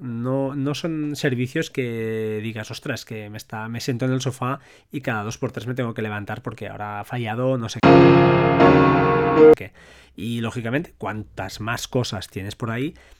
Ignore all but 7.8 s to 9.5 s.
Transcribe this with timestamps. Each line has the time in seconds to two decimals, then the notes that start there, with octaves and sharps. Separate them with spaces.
7.83 G#1 F#2 C#3 F3
8.60 F1 D#2 C#3 F#3
9.36 D#3 A#3